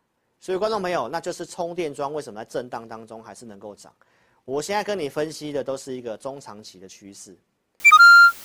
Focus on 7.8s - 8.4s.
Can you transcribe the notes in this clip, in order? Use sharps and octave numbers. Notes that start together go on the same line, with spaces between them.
D7
D#6
F6